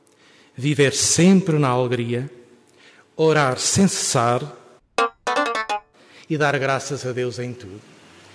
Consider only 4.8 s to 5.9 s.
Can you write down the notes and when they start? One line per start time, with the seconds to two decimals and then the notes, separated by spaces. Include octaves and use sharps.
4.98 A#3 C4
5.27 A3 B3
5.36 C4 D4
5.46 A#3
5.55 A3
5.69 G#3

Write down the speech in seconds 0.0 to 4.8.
viver sempre na alegria, orar sem cessar